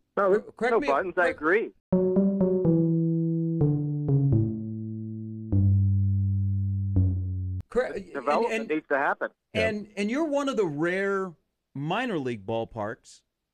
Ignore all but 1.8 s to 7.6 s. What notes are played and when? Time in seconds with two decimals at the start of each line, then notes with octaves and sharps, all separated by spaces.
1.93 F#3
2.16 G3
2.41 F#3
2.65 E3
3.61 D3
4.09 C#3
4.33 A2
5.53 G2
6.96 F#2